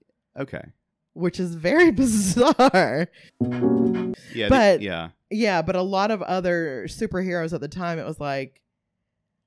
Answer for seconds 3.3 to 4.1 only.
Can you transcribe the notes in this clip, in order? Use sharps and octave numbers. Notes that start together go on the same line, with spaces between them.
B2
G3 A#3 C#4 F#4
F#3